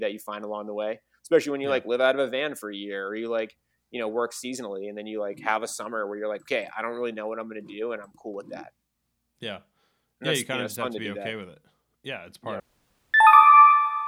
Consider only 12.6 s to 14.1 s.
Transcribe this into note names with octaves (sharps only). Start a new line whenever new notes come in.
A6
A5
D#6
D6